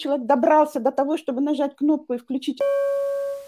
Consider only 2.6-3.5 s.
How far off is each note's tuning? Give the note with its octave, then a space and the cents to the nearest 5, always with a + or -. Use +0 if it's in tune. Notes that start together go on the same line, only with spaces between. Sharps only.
C#5 +10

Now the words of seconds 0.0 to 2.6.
человек добрался до того, чтобы нажать кнопку и включить